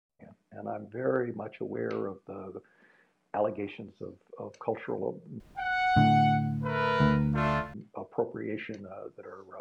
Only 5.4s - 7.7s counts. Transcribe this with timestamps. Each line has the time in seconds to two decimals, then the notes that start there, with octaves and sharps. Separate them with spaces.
5.58 F#5
5.96 A2 D3
6.62 A3 A#4 B4
7.00 D2
7.34 A3 D4 F4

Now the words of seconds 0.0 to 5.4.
And I'm very much aware of the, allegations of, of, cultural